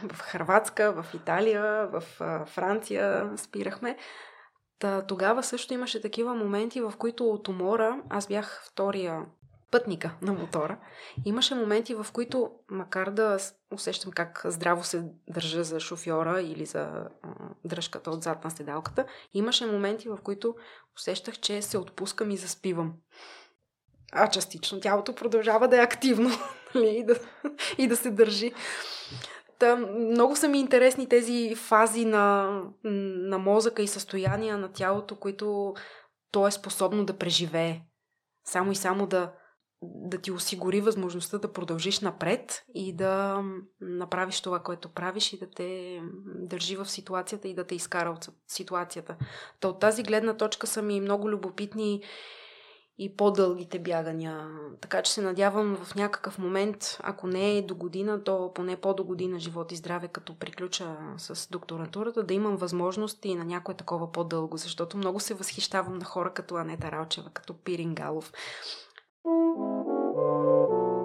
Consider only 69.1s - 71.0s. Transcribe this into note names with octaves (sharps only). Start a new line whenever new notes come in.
E4
G#3 C4 E4
A#3 C#4 D4 E4 F#4 G#4
D3 B4 C5
B2 F#3 F4 A4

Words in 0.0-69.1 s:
В Харватска, в Италия, в Франция спирахме. Та, тогава също имаше такива моменти, в които от умора, аз бях втория пътника на мотора. Имаше моменти, в които, макар да усещам как здраво се държа за шофьора или за а, дръжката отзад на седалката, имаше моменти, в които усещах, че се отпускам и заспивам. А частично тялото продължава да е активно нали, и, да, и да се държи. Много са ми интересни тези фази на, на мозъка и състояния на тялото, които то е способно да преживее. Само и само да, да ти осигури възможността да продължиш напред и да направиш това, което правиш и да те държи в ситуацията и да те изкара от ситуацията. Та от тази гледна точка са ми много любопитни и по-дългите бягания. Така че се надявам в някакъв момент, ако не е до година, то поне по-до година живот и здраве, като приключа с докторатурата, да имам възможност и на някое такова по-дълго, защото много се възхищавам на хора като Анета Ралчева, като Пирингалов,